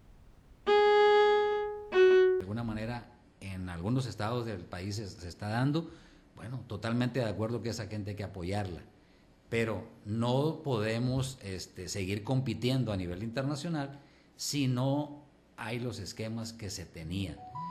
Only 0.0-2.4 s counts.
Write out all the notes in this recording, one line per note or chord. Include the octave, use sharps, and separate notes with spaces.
G#4
F#4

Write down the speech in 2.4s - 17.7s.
alguna manera en algunos estados del país se, está dando. Bueno, totalmente de acuerdo que esa gente hay que apoyarla. Pero no podemos este, seguir compitiendo a nivel internacional si no hay los esquemas que se tenían.